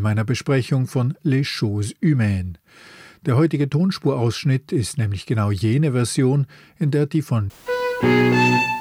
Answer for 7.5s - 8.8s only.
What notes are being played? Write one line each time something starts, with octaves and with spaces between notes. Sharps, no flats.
B4
B2 F#3 B3 G#4
A5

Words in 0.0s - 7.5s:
meiner Besprechung von Les Choses Humaines. Der heutige Tonspurausschnitt ist nämlich genau jene Version, in der die von